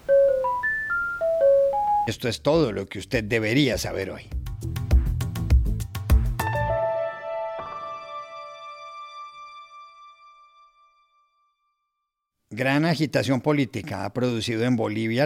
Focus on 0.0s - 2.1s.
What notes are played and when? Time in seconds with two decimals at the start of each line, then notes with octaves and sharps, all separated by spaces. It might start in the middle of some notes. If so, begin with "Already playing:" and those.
0.09 C#5
0.28 C5
0.44 B5
0.63 A6
0.90 F6
1.21 E5
1.41 C#5
1.73 G#5
1.87 G#5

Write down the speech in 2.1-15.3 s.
esto es todo lo que usted debería saber hoy. Gran agitación política ha producido en Bolivia